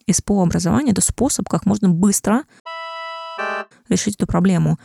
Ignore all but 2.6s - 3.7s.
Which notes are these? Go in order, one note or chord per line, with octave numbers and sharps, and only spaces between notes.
E5 B5
G#3 A3 G4 D5 G5 E6